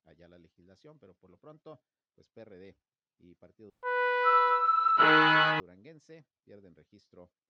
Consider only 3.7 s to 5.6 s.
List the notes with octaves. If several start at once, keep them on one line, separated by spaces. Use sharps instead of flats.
B4
E6
D#3 G#5 B5 F#6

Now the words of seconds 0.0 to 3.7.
allá la legislación, pero por lo pronto, pues PRD y Partido